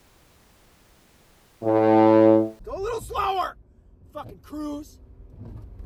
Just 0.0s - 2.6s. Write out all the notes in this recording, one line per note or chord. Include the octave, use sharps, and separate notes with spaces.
A2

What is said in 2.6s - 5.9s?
Go a little slower! Fucking cruise.